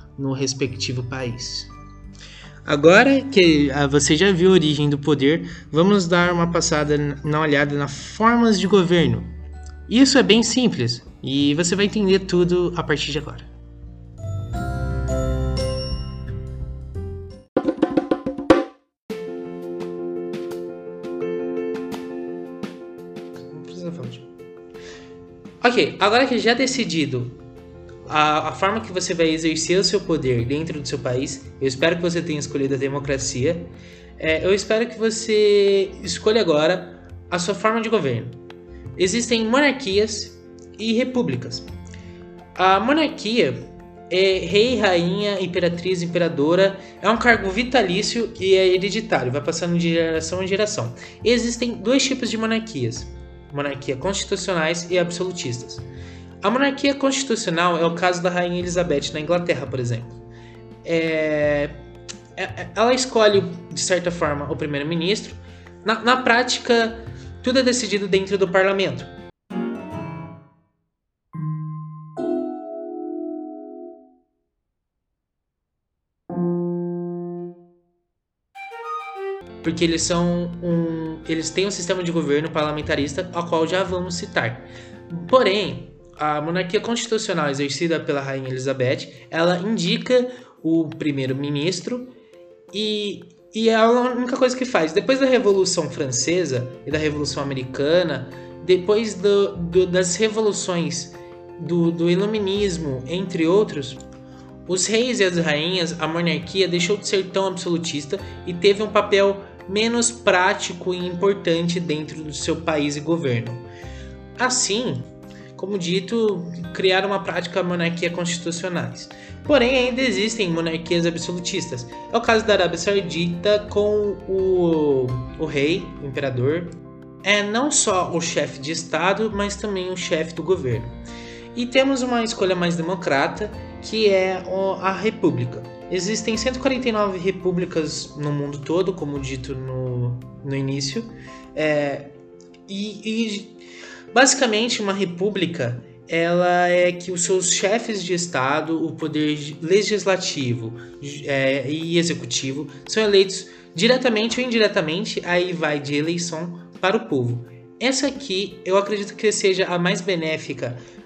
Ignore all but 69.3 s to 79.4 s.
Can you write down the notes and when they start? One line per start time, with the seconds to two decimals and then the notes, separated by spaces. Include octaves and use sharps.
69.50 G#3 A#3 C#4 F4 G4 A#4
69.75 D#4 E5
69.90 G#2 C#3 E3 E4
71.33 D#3 C6
72.17 C4 D#4 F4 G#4 E5 F#5
76.30 F3
78.55 G5
78.71 A#4
78.84 D#6
78.99 G5
79.15 G4